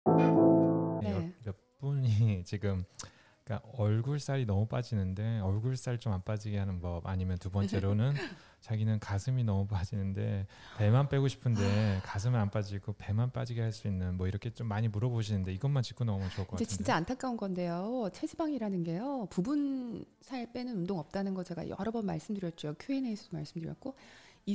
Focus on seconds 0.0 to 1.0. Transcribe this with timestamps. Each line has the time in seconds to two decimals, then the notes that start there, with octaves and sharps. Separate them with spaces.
0.06 A1 A2 E3 A3 C4
0.35 A1 A2 E3 A3 C4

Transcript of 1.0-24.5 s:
네. 몇, 몇 분이 지금 그러니까 얼굴 살이 너무 빠지는데 얼굴 살좀안 빠지게 하는 법 아니면 두 번째로는 자기는 가슴이 너무 빠지는데 배만 빼고 싶은데 가슴은 안 빠지고 배만 빠지게 할수 있는 뭐 이렇게 좀 많이 물어보시는데 이것만 짚고 넘어가면 좋을 것 같은데 진짜 안타까운 건데요. 체지방이라는 게요. 부분 살 빼는 운동 없다는 거 제가 여러 번 말씀드렸죠. Q&A에서도 말씀드렸고 이